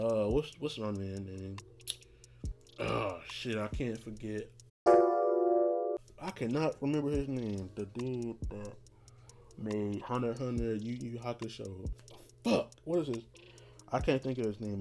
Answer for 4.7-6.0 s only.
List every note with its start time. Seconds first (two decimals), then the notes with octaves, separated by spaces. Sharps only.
4.86 F4 F#4 G#4 B4 D5 F5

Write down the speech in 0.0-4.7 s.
Uh, what's what's my man name? Oh shit, I can't forget.